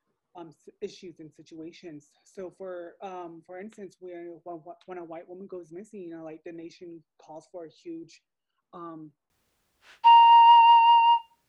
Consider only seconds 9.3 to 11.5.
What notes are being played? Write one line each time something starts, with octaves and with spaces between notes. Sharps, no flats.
A#5